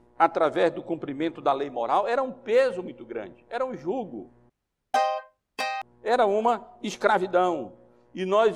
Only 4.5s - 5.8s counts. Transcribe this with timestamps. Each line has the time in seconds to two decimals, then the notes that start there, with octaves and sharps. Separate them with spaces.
4.94 C5 D#5 G5
5.59 C5 D#5 G5